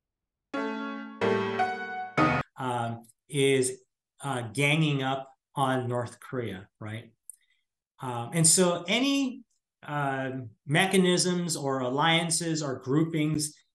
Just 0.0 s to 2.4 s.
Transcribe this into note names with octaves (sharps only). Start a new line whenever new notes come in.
A3 C#4
A2 G3 A3 A#3
F#5
F1 D#2 B3 D#4 D#6 C#7